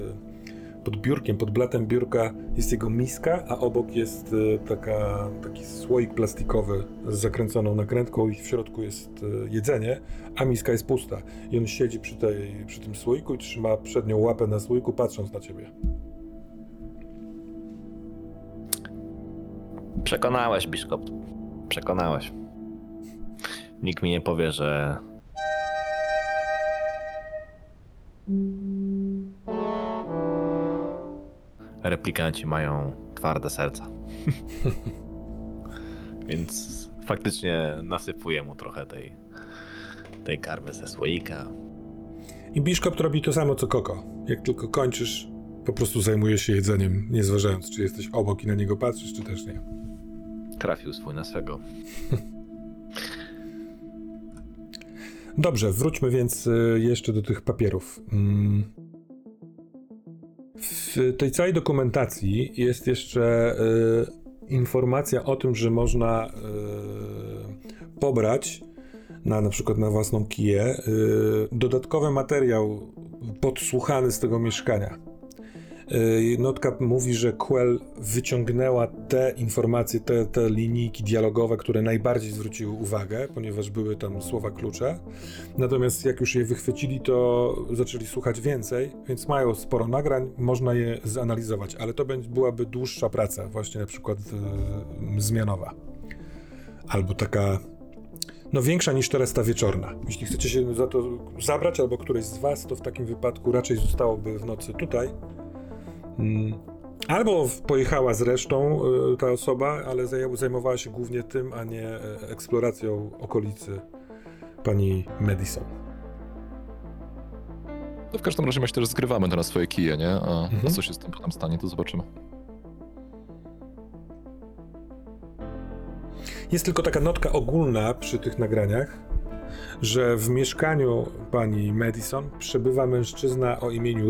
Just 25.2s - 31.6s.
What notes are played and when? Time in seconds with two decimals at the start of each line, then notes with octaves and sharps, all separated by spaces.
25.36 D#5 G5
28.28 G3
28.60 G3
29.47 F#3 G#3 A3
30.04 C3 E3 F3 D4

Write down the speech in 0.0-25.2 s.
y, pod biurkiem, pod blatem biurka jest jego miska, a obok jest taka, taki słoik plastikowy z zakręconą nakrętką i w środku jest jedzenie, a miska jest pusta. I on siedzi przy, tej, przy tym słoiku i trzyma przednią łapę na słoiku, patrząc na ciebie. Przekonałeś, biszkopt. Przekonałeś. Nikt mi nie powie, że